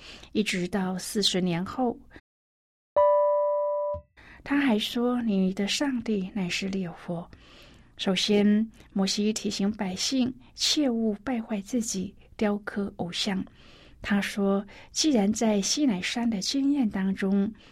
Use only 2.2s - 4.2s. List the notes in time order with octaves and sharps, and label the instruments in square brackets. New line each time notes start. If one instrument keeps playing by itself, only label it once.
[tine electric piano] D5 B5